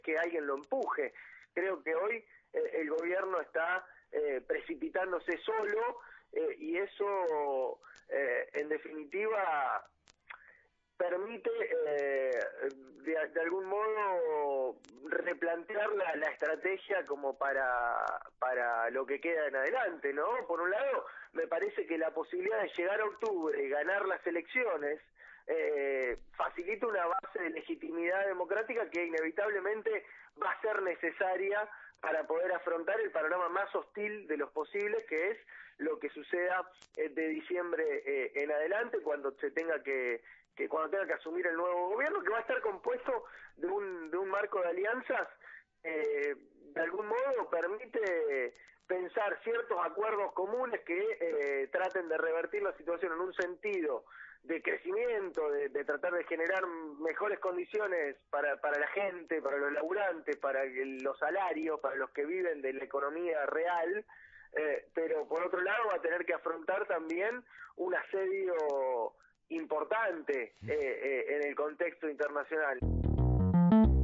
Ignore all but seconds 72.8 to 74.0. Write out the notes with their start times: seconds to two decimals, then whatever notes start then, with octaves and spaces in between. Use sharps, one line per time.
72.82 E1
73.04 D1
73.18 B1
73.39 F#2
73.54 F3
73.72 A3
73.84 C2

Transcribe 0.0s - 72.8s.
que alguien lo empuje. Creo que hoy eh, el gobierno está eh, precipitándose solo eh, y eso eh, en definitiva permite de, de, algún modo replantear la, estrategia como para, para lo que queda en adelante, ¿no? Por un lado, me parece que la posibilidad de llegar a octubre y ganar las elecciones eh, facilita una base de legitimidad democrática que inevitablemente va a ser necesaria para poder afrontar el panorama más hostil de los posibles, que es lo que suceda eh, de diciembre eh, en adelante, cuando se tenga que, que cuando tenga que asumir el nuevo gobierno, que va a estar compuesto de un, de un marco de alianzas, eh, de algún modo permite pensar ciertos acuerdos comunes que eh, traten de revertir la situación en un sentido de crecimiento, de, de, tratar de generar mejores condiciones para, para la gente, para los laburantes, para los salarios, para los que viven de la economía real, eh, pero por otro lado va a tener que afrontar también un asedio importante eh, eh, en el contexto internacional,